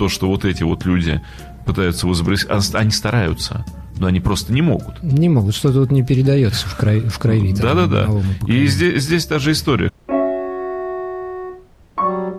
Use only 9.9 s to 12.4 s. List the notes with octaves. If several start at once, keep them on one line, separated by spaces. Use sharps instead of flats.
C#4 F#4 E5
F#3 G3 C#6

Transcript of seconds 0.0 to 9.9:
то, что вот эти вот люди пытаются возобрести, а- они стараются, но они просто не могут. Не могут, что-то вот не передается в, крови, в крови. Да-да-да. И здесь, здесь та же история.